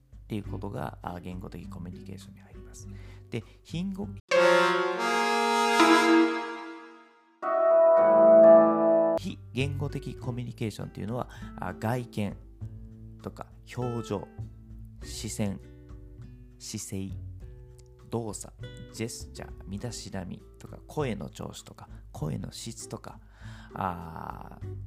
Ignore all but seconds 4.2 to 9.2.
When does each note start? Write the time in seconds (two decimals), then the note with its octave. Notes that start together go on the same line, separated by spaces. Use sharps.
4.31 F3 F#3 C5 C#5
4.95 A#3 G#4
5.80 E4
7.42 F#4 D#5 E5 F#5
7.71 B4
7.97 A2 E3 G3 F#5
8.43 A3 E4 D5 G#5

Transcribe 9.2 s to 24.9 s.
言語的コミュニケーションっていうのは外見とか表情、視線、姿勢、動作、ジェスチャー、身だしなみとか声の調子とか声の質とかあ